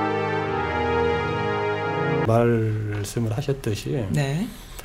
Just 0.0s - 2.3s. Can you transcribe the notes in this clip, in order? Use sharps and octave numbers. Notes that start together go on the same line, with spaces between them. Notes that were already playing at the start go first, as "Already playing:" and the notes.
Already playing: G#2 D#3 G4 A4
E2 B2 G#4 A#4
G#2 D#3
E2 C#3 E3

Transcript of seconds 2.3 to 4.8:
말씀을 하셨듯이 네.